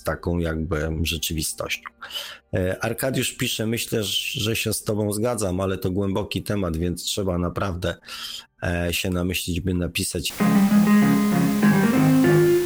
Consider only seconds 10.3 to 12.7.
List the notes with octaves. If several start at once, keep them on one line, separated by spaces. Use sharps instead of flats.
F2 C#3 G#3
G3
F2 C#3 G#3
G#3
F2 C#3
F2 C#3
G#2 D#3 G#3
G3
A#3
G#2 D#3 C4
G#2 D#3 F4